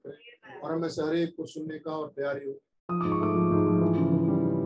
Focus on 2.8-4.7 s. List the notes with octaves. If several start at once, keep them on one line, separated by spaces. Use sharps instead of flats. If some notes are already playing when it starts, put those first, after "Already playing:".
F3 D#6
G#2 D6
C#6
A3 D6
F3
G#2
F3
E3
C#3
E3
G3
C#3